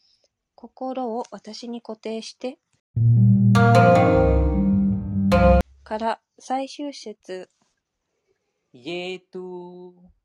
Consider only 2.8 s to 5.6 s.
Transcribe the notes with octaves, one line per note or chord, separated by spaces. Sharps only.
A#2
G3
A#2
G2 A#3
F3 C4
D#3 C4
C2
D4
G3
G2
G2
G3
C2 F3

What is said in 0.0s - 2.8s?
心を私に固定して